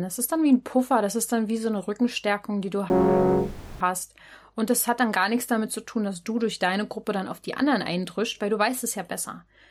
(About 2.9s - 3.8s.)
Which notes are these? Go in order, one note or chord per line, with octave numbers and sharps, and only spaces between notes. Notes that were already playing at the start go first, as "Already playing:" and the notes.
Already playing: C#2 C#3 F#3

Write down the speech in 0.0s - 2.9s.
Das ist dann wie ein Puffer, das ist dann wie so eine Rückenstärkung, die du